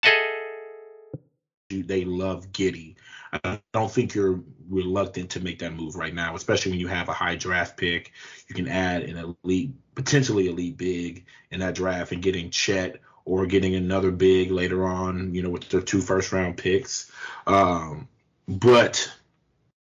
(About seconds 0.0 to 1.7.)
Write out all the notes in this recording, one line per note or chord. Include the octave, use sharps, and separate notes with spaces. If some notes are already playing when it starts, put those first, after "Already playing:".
G#4 A4 D#5 E5 F#5 A5